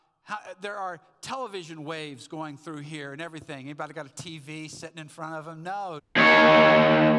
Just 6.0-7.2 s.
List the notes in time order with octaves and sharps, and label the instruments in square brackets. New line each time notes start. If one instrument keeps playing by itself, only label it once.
[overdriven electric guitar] D#2 C#5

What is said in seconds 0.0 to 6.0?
how, there are television waves going through here and everything. Anybody got a TV sitting in front of them? No,